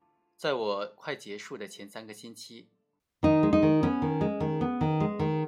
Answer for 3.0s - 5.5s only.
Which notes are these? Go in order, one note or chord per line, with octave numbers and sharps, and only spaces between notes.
D#3 D#4
G#3
D#4
D#3
B3 C#4
D#3
G#3
D#3
B3
D#3
G#3
D#3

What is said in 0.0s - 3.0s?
在我快结束的前三个星期，